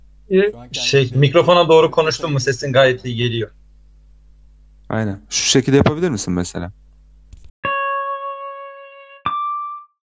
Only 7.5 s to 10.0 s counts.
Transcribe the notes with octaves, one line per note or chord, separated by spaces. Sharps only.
C#5
D6